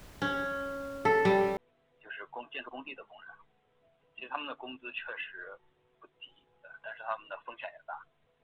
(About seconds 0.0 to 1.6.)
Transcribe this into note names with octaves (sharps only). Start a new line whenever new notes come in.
C#4
A4
G3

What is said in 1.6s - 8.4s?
就是工建筑工地的工人，其实他们的工资确实不低，但是他们的风险也大，